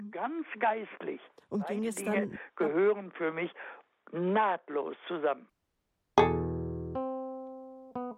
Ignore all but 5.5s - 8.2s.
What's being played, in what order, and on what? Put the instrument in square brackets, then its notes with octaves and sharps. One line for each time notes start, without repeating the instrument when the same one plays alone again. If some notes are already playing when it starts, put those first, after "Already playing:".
[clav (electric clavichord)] E2 B2 [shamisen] G#4 A4
[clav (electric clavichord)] C4
B3